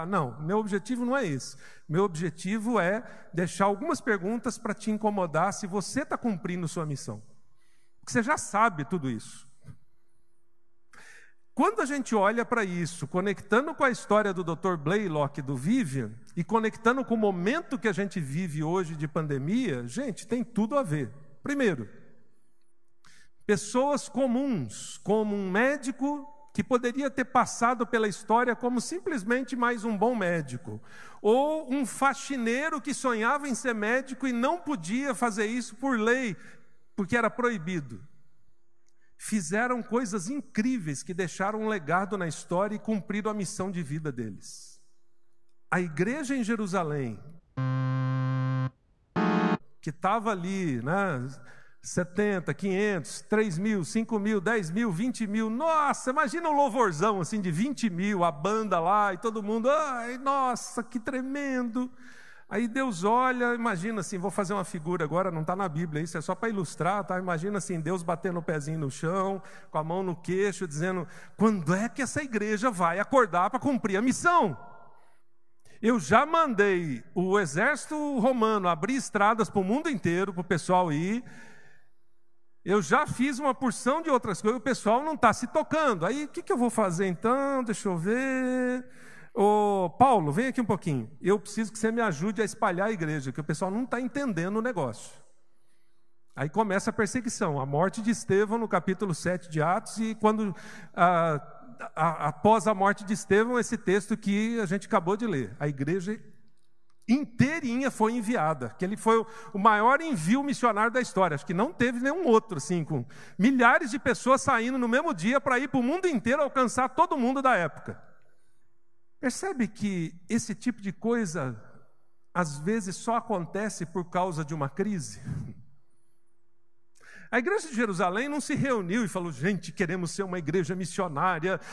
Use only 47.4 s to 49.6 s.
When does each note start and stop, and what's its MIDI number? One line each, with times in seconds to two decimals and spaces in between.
47.57 48.67 48
49.16 49.55 53
49.16 49.55 54
49.16 49.55 56
49.16 49.55 57
49.16 49.55 63